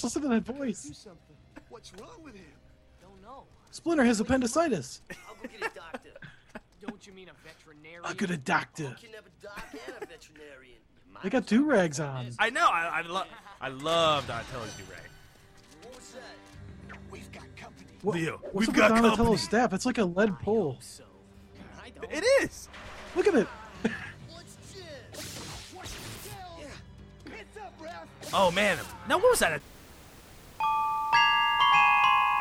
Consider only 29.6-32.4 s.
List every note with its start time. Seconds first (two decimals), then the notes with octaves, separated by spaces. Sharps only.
30.60 A5 D6
31.13 A#5 D6 G#6 B6 C7 F7
31.60 B5 C#6 C7
31.72 G#5 G#6 C7 D#7 E7
32.04 C6